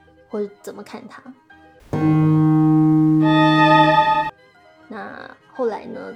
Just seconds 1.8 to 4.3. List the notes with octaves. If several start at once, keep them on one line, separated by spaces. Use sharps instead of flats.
D#3
D#5 A5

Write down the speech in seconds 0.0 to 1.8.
或者怎么看他。